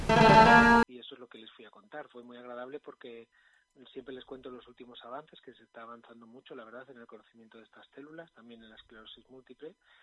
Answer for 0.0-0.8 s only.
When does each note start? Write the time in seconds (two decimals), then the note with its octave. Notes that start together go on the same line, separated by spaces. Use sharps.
0.09 A3
0.16 A#3
0.21 A3
0.29 G3
0.34 A3
0.45 A#3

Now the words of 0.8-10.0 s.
Y eso es lo que les fui a contar. Fue muy agradable porque siempre les cuento los últimos avances, que se está avanzando mucho, la verdad, en el conocimiento de estas células, también en la esclerosis múltiple,